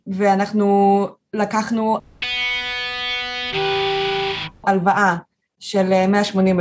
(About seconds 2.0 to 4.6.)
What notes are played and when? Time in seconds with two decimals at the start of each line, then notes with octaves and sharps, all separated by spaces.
2.23 B3
3.54 D#3 G4 B4